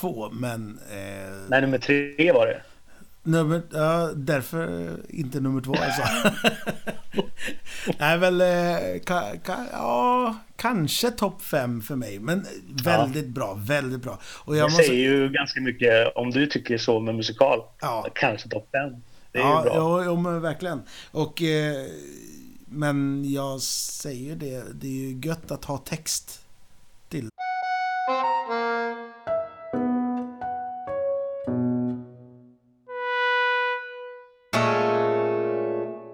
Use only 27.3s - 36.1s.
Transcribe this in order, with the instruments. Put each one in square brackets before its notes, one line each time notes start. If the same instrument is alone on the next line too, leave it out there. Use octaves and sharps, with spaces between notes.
[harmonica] F#5
F#5
C5 G5
A#5
A#3
[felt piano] E5
B3
F#5
C#5
B2
[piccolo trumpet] B4
[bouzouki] A#2 G#3 A3 C#4